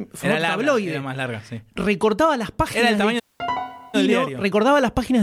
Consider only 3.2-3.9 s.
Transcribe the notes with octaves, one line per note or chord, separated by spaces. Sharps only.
F5
B5
F#5